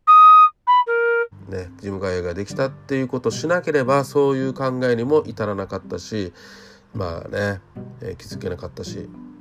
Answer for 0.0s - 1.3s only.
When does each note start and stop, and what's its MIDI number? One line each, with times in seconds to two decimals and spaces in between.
0.07 0.44 87
0.67 0.80 83
0.87 1.22 70